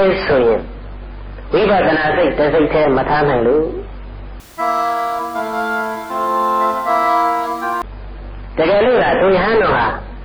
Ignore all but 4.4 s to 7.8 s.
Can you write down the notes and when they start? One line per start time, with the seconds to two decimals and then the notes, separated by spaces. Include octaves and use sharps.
4.58 A#3 E4 E5
5.34 A3 E4 F5
5.53 F5
6.09 A3 C4 F4
6.60 E5
6.85 A#3 E4 E5
7.61 A#3 F4 G5